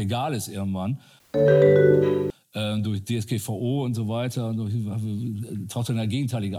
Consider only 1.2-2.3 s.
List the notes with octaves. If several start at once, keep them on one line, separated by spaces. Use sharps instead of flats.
D3 A4 C#5
G4 B4
G2 G4 B4
F#4 A4
D4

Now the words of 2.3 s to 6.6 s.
Äh, durch DSGVO und so weiter, durch, taucht dann der gegenteilige